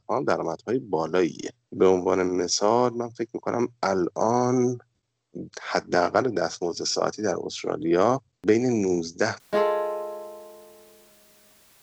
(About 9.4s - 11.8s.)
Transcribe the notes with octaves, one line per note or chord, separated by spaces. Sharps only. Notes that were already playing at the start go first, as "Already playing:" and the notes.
G#3 F4 G#4 A4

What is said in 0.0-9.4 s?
ها هم درآمدهای بالاییه. به عنوان مثال من فکر می‌کنم الان حداقل دستمزد ساعتی در استرالیا بین 19